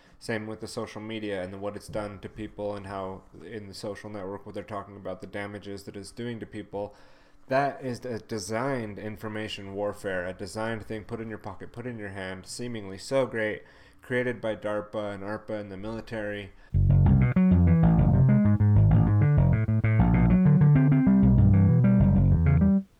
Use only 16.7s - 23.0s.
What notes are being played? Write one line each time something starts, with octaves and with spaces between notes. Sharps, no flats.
F#1
F#1
C2
B2
F#3
F2
E3
A1
F#1
C3
G#3
G#2
G#2
G#1
A1
G#2
D3
F1
A2
A2
A2
A#1
B2
F#3
D3
D3
C4
C4
G3
B1
G2
E3
B2
G3
F#1
F#1
E2
C#3
G3